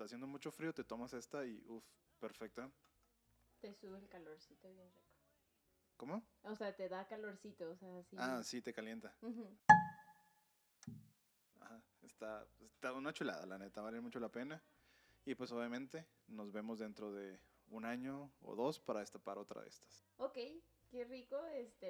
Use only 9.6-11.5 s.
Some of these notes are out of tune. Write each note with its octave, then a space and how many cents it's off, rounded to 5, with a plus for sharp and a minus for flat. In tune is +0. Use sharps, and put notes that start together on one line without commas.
G#5 +40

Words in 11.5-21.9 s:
Ajá, está, está una chulada, la neta, vale mucho la pena. Y pues obviamente nos vemos dentro de un año o dos para destapar otra de estas. Ok, qué rico. Este,